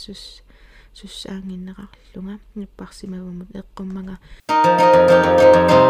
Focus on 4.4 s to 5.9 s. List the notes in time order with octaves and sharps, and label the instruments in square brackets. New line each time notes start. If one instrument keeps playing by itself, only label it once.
[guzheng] D#4 A#4 D#5
F3
D#4 A#4 D#5
F2
F3 D#4 G4
F2
F3 D#4 G4
F2
C3 G3 D#4 C5